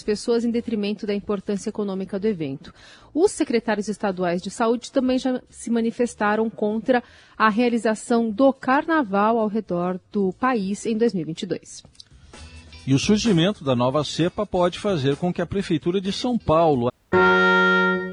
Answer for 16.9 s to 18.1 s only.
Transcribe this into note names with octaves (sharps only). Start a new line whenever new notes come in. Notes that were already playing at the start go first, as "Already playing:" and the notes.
F#3 A#4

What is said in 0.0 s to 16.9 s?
pessoas em detrimento da importância econômica do evento. Os secretários estaduais de saúde também já se manifestaram contra a realização do carnaval ao redor do país em 2022. E o surgimento da nova cepa pode fazer com que a Prefeitura de São Paulo